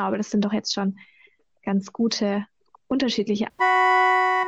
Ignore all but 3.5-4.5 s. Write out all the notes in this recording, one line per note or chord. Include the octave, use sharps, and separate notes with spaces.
F#4 B5